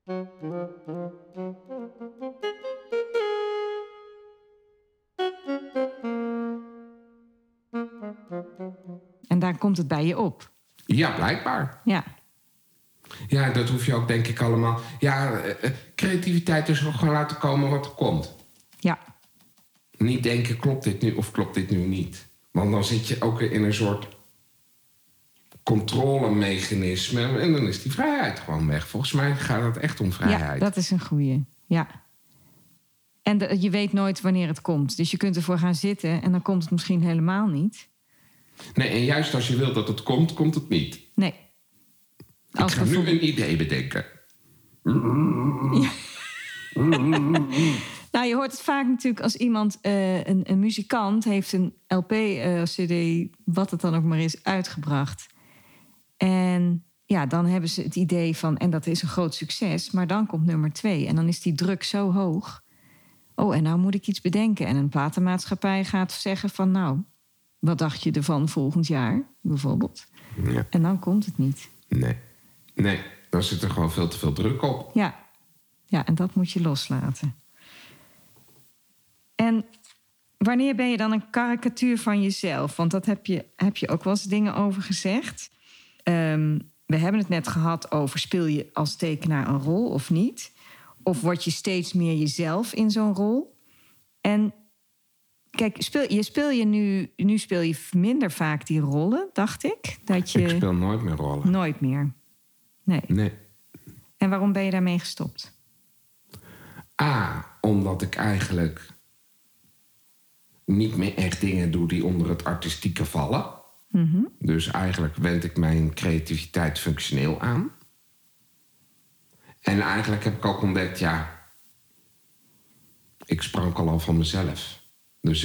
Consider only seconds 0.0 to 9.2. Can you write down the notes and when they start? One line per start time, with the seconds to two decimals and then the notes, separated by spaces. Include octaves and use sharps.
0.08 F#3
0.42 D#3
0.51 F3
0.87 D#3
0.94 F3
1.36 F#3
1.70 C4
1.79 A#3
2.00 A#3
2.21 C4
2.43 G#4
2.64 C5
2.92 A#4
3.14 A#4
3.20 G#4
5.19 F#4
5.47 C#4
5.75 C4
6.04 A#3
7.74 A#3
8.01 G#3
8.31 F3
8.59 F#3
8.87 F3